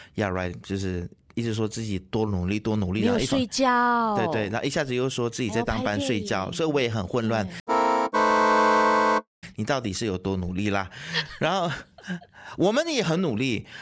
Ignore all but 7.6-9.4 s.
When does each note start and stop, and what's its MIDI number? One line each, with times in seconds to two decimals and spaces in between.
7.68 8.06 58
7.68 8.06 60
7.68 8.06 64
7.68 8.06 69
7.68 8.06 70
8.14 9.17 57
8.14 9.17 63
8.14 9.17 71
8.14 9.17 72
8.14 9.17 85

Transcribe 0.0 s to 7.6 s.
，Yeah right，就是一直说自己多努力多努力，然后睡觉，对对，然后一下子又说自己在当班睡觉，所以我也很混乱。